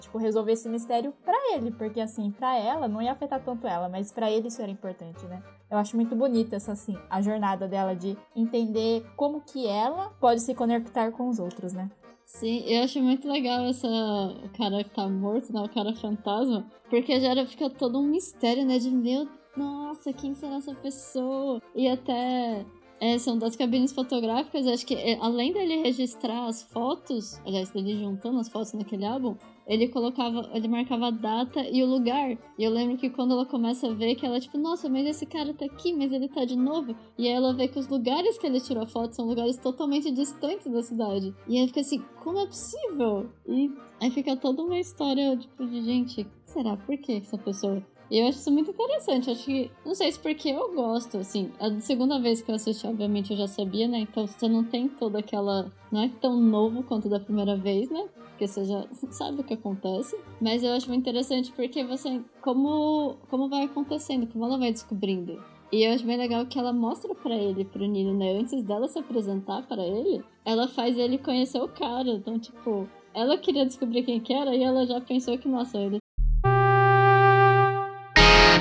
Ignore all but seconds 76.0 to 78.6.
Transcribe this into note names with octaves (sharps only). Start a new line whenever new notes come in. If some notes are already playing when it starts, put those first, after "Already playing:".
D#1
B2 G4
E1 F3 D#4 G#4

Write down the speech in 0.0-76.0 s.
Tipo, resolver esse mistério para ele, porque assim, para ela não ia afetar tanto ela, mas para ele isso era importante, né? Eu acho muito bonita essa, assim, a jornada dela de entender como que ela pode se conectar com os outros, né? Sim, eu acho muito legal essa o cara que tá morto, né? O cara fantasma. Porque já fica todo um mistério, né? De meu, nossa, quem será essa pessoa? E até é, são das cabines fotográficas, acho que é, além dele registrar as fotos, aliás, dele juntando as fotos naquele álbum, ele colocava, ele marcava a data e o lugar. E eu lembro que quando ela começa a ver que ela, tipo, nossa, mas esse cara tá aqui, mas ele tá de novo. E aí ela vê que os lugares que ele tirou foto são lugares totalmente distantes da cidade. E aí fica assim, como é possível? E aí fica toda uma história, tipo, de gente, será? Por que essa pessoa e eu acho isso muito interessante. Acho que. Não sei se porque eu gosto, assim. A segunda vez que eu assisti, obviamente, eu já sabia, né? Então você não tem toda aquela. Não é tão novo quanto da primeira vez, né? Porque você já sabe o que acontece. Mas eu acho muito interessante porque você. Como, como vai acontecendo, como ela vai descobrindo. E eu acho bem legal que ela mostra para ele, pro Nino, né? Antes dela se apresentar para ele, ela faz ele conhecer o cara. Então, tipo, ela queria descobrir quem que era e ela já pensou que, nossa, ele